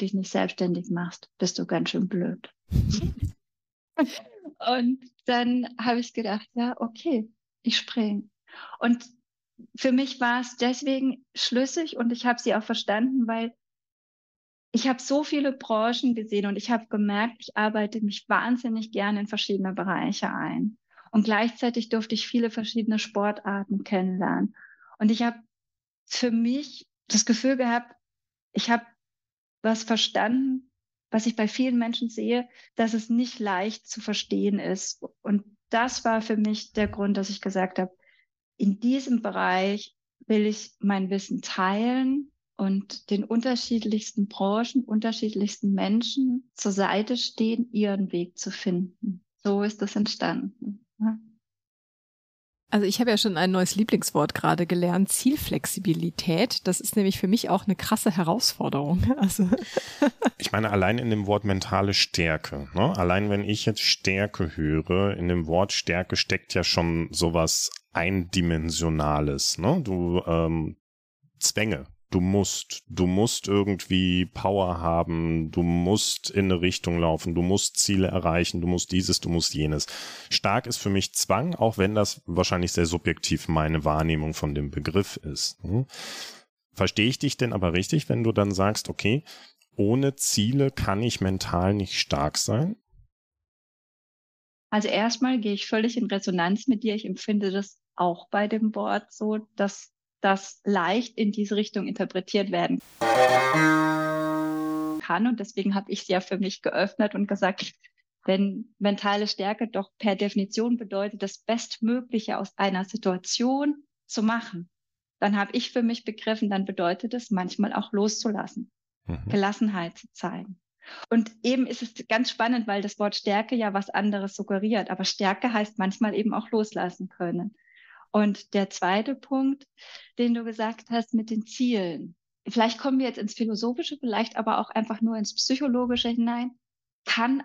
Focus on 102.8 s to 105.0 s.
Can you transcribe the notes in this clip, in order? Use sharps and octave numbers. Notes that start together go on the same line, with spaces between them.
A2
B2
B2
C3
D#3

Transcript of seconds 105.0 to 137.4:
kann. Und deswegen habe ich es ja für mich geöffnet und gesagt, wenn mentale Stärke doch per Definition bedeutet, das Bestmögliche aus einer Situation zu machen, dann habe ich für mich begriffen, dann bedeutet es manchmal auch loszulassen, mhm. Gelassenheit zu zeigen. Und eben ist es ganz spannend, weil das Wort Stärke ja was anderes suggeriert. Aber Stärke heißt manchmal eben auch loslassen können. Und der zweite Punkt, den du gesagt hast mit den Zielen, vielleicht kommen wir jetzt ins Philosophische, vielleicht aber auch einfach nur ins Psychologische hinein. Kann